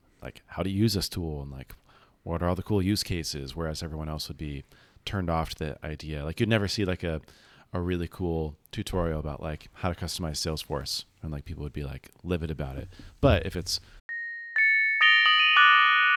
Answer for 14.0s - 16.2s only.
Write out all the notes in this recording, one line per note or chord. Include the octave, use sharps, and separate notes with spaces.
A#6
A6 C#7
D#6 A6 A#6 D7 F7 G7
D#6 F#7
D#7
D6 F#6 A6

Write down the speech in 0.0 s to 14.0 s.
like how to use this tool and like what are all the cool use cases, whereas everyone else would be turned off to the idea. Like you'd never see like a a really cool tutorial about like how to customize Salesforce, and like people would be like livid about it. But if it's